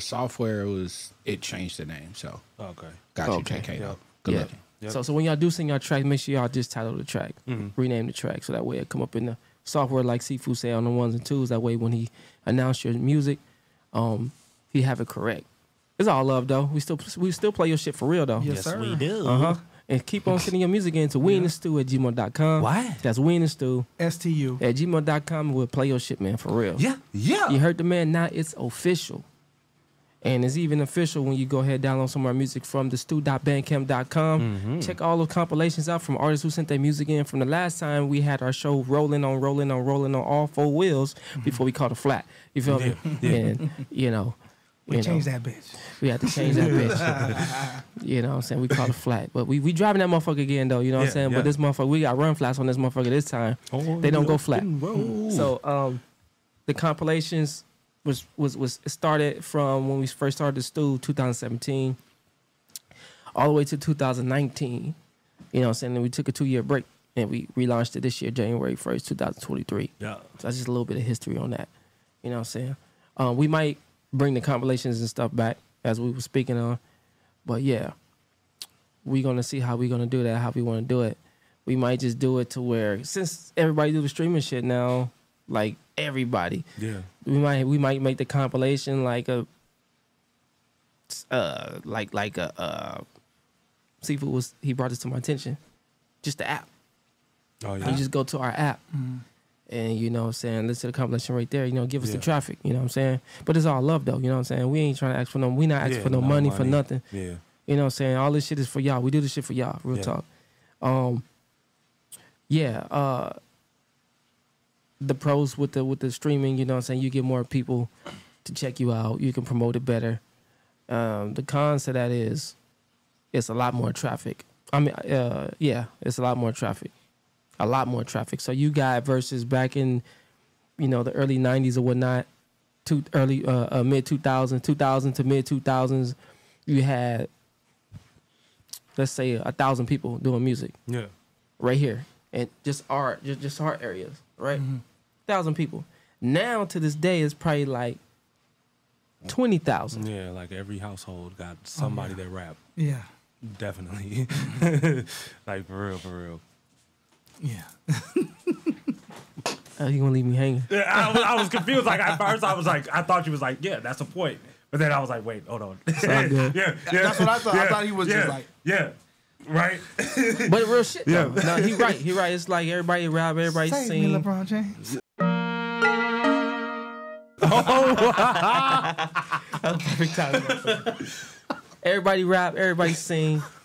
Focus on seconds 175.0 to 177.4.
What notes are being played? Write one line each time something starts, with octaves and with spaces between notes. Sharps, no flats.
F3 A#3
A4 G#5 F6 B6
C#4 D#5